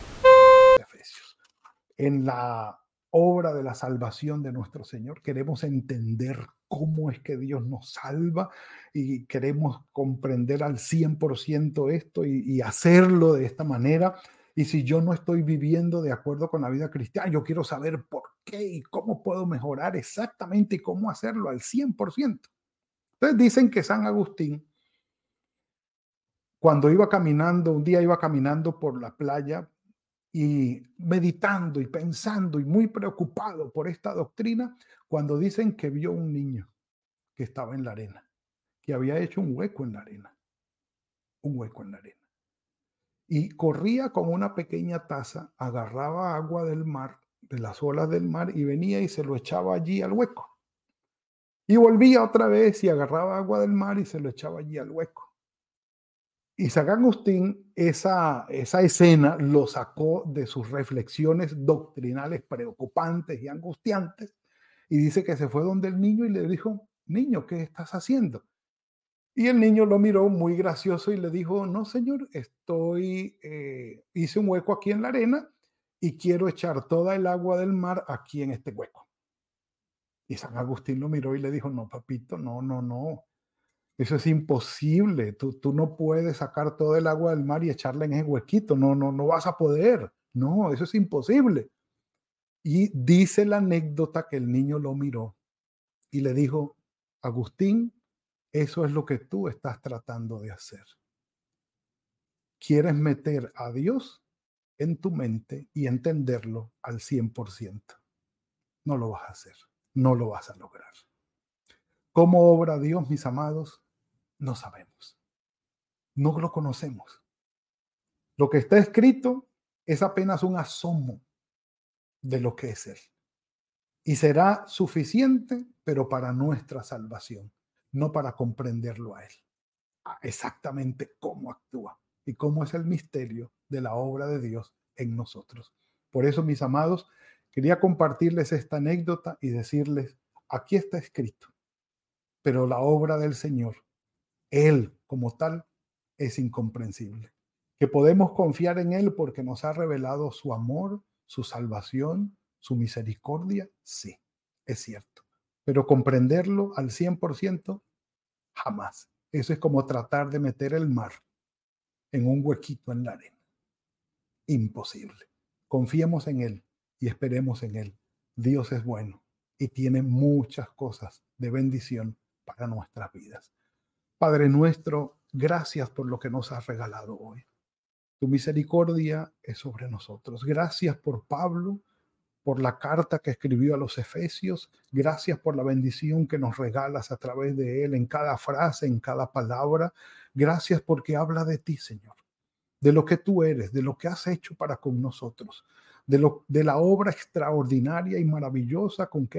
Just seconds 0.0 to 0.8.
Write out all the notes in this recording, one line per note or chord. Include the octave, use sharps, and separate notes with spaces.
C5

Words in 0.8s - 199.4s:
Efesios en la obra de la salvación de nuestro Señor. Queremos entender cómo es que Dios nos salva y queremos comprender al 100% esto y, hacerlo de esta manera. Y si yo no estoy viviendo de acuerdo con la vida cristiana, yo quiero saber por qué y cómo puedo mejorar exactamente y cómo hacerlo al 100%. Entonces dicen que San Agustín, cuando iba caminando, un día iba caminando por la playa y meditando y pensando y muy preocupado por esta doctrina cuando dicen que vio un niño que estaba en la arena, que había hecho un hueco en la arena, un hueco en la arena. Y corría con una pequeña taza, agarraba agua del mar, de las olas del mar, y venía y se lo echaba allí al hueco. Y volvía otra vez y agarraba agua del mar y se lo echaba allí al hueco. Y San Agustín esa, esa escena lo sacó de sus reflexiones doctrinales preocupantes y angustiantes y dice que se fue donde el niño y le dijo, niño, ¿qué estás haciendo? Y el niño lo miró muy gracioso y le dijo, no, señor, estoy, eh, hice un hueco aquí en la arena y quiero echar toda el agua del mar aquí en este hueco. Y San Agustín lo miró y le dijo, no, papito, no, no, no, eso es imposible. Tú, tú no puedes sacar todo el agua del mar y echarla en ese huequito. No, no, no vas a poder. No, eso es imposible. Y dice la anécdota que el niño lo miró y le dijo, Agustín, eso es lo que tú estás tratando de hacer. Quieres meter a Dios en tu mente y entenderlo al 100%. No lo vas a hacer, no lo vas a lograr. ¿Cómo obra Dios, mis amados? No sabemos. No lo conocemos. Lo que está escrito es apenas un asomo de lo que es Él. Y será suficiente, pero para nuestra salvación, no para comprenderlo a Él. Exactamente cómo actúa y cómo es el misterio de la obra de Dios en nosotros. Por eso, mis amados, quería compartirles esta anécdota y decirles, aquí está escrito, pero la obra del Señor él como tal es incomprensible. que podemos confiar en Él porque nos ha revelado su amor, su salvación, su misericordia, sí, es cierto. Pero comprenderlo al 100%, jamás. Eso es como tratar de meter el mar en un huequito en la arena. Imposible. Confiemos en Él y esperemos en Él. Dios es bueno y tiene muchas cosas de bendición para nuestras vidas. Padre nuestro, gracias por lo que nos has regalado hoy. Tu misericordia es sobre nosotros. Gracias por Pablo, por la carta que escribió a los Efesios. Gracias por la bendición que nos regalas a través de él en cada frase, en cada palabra. Gracias porque habla de ti, Señor, de lo que tú eres, de lo que has hecho para con nosotros, de, lo, de la obra extraordinaria y maravillosa con que